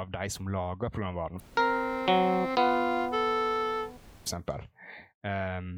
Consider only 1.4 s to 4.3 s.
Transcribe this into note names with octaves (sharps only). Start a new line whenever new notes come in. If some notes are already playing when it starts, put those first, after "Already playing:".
C4 A#4
F#3
B3 F4
A4